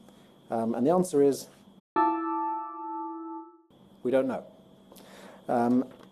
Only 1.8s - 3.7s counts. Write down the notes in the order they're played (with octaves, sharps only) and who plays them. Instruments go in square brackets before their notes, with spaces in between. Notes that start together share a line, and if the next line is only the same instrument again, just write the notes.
[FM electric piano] E4 F4 A5 D6 E6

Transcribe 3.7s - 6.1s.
we don't know. Um,